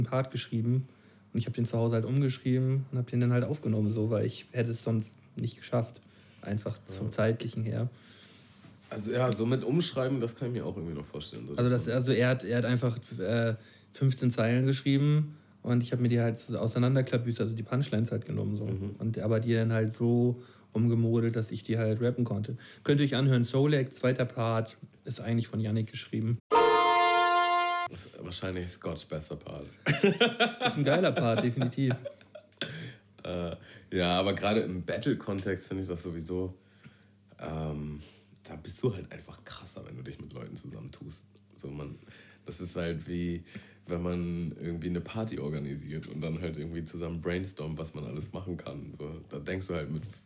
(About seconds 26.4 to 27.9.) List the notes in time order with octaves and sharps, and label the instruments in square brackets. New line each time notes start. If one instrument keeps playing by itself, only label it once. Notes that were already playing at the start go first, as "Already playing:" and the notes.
[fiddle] F4 [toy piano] A4 A#4 A#5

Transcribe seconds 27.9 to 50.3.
Ist wahrscheinlich Scott's bester Part. Ist ein geiler Part, definitiv. Äh, ja, aber gerade im Battle-Kontext finde ich das sowieso. Ähm, da bist du halt einfach krasser, wenn du dich mit Leuten zusammentust. So, man, das ist halt wie, wenn man irgendwie eine Party organisiert und dann halt irgendwie zusammen brainstormt, was man alles machen kann. So, da denkst du halt mit